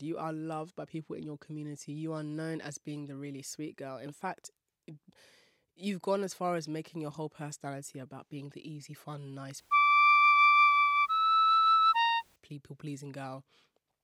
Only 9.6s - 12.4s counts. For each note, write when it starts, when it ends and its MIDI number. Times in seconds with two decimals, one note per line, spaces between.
9.71 11.05 86
11.09 11.92 88
11.94 12.19 82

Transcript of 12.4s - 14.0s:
people pleasing girl.